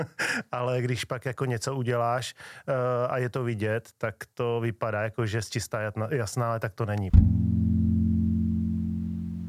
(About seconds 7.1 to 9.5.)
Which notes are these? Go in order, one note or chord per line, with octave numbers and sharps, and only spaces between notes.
F2 A2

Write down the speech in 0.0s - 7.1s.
Ale když pak jako něco uděláš uh, a je to vidět, tak to vypadá jako, že čistá jasná, ale tak to není